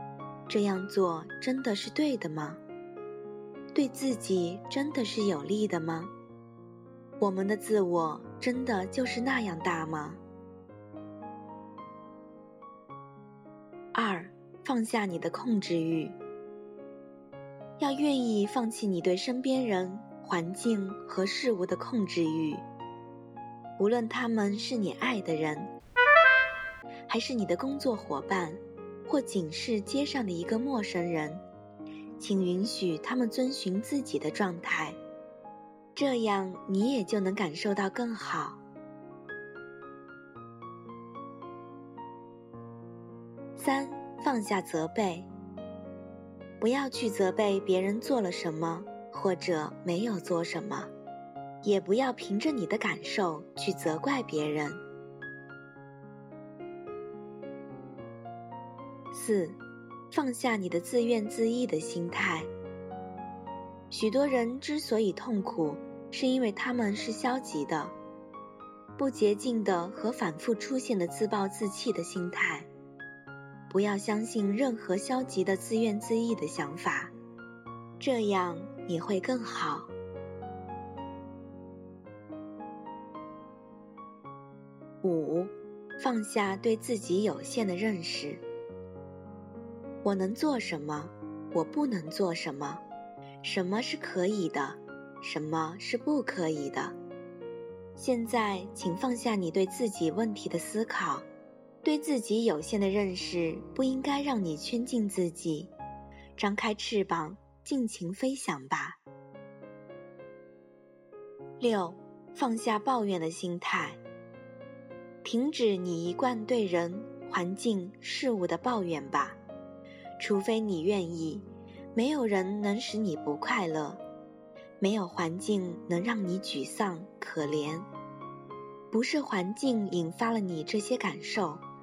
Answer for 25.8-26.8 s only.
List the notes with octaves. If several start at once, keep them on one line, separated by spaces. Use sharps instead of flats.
B4
D5
E5
C5